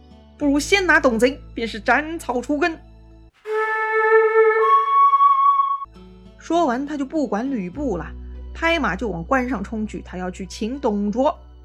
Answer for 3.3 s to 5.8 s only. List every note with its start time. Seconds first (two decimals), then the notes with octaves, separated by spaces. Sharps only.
3.46 A4
4.61 C#6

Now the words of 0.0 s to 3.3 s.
不如先拿董贼，便是斩草除根。”